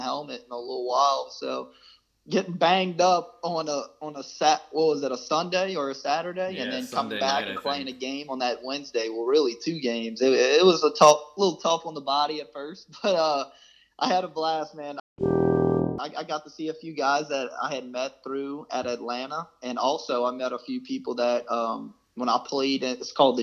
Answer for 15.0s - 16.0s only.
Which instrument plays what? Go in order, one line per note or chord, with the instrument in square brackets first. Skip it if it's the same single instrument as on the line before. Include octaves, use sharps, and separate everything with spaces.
[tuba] E1 [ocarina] G4